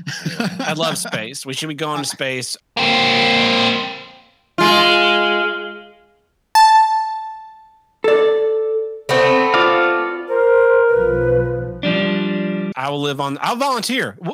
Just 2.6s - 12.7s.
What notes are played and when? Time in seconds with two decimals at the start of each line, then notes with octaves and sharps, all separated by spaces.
2.77 A#3 C4
4.58 G#3 F4
6.55 A5
8.04 A4 D5
9.09 A3 B3 C4
9.54 F4 D5 F5
10.28 A#4 C5
10.89 B1 F3 B4
11.83 F3 G3 D4